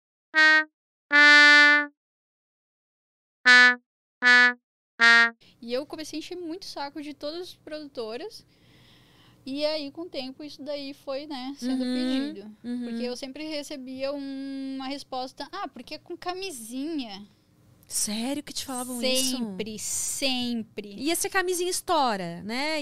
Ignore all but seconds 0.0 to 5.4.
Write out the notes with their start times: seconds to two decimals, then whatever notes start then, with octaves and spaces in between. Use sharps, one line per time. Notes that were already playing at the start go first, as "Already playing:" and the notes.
0.35 D#4
1.13 D4
3.46 B3
4.24 B3
5.01 A#3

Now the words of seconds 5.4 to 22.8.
E eu comecei a encher muito o saco de todas as produtoras. E aí, com o tempo, isso daí foi, né, sendo Uhum, pedido. uhum. Porque eu sempre recebia um- uma resposta, ah, porque é com camisinha. Sério que te falavam isso? sempre, sempre. E essa camisinha estoura, né?